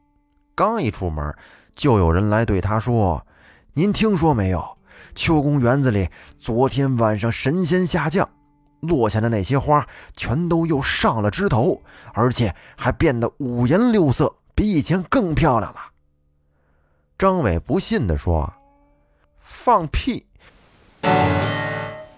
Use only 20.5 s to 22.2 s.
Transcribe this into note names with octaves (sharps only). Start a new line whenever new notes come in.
A1 E2 D3 F#3 C#4 A5
F#2
D#5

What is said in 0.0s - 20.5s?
刚一出门，就有人来对他说：“您听说没有？秋宫园子里昨天晚上神仙下降，落下的那些花全都又上了枝头，而且还变得五颜六色，比以前更漂亮了。”张伟不信地说：“放屁！